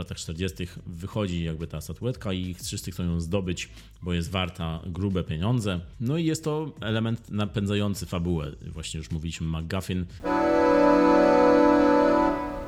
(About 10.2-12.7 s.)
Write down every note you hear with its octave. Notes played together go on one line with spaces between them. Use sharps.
F#3 B3 D4 E4 B4